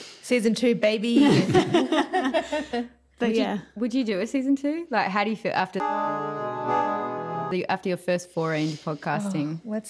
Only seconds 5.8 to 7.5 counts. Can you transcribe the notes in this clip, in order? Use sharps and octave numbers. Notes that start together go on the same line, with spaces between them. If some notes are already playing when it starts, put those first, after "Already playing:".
Already playing: D4 G#4
G#3
D3
G#3
B2
D4
B3 G#4
G#3
B2
E3
C3